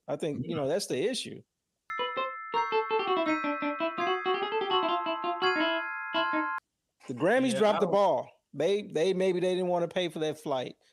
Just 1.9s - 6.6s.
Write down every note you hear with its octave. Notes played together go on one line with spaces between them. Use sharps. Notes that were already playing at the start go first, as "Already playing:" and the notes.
Already playing: E6 A6 C7
B4
C5
A#4 C#6 E6 G6 C7
A4
A4
G4
F#4
E4
D#4 E6 G6 B6 D#7
D4
D4
E4
F4 D#6 G#6 C7
F#4
F#4
G4
G#4
A4
G4
F#4 A5 C6 E6
E4
F4
E4
F4
F#4 F6 G#6 C7 D#7
D#4
E4
E4 A5 C6 F6 G#6
D#4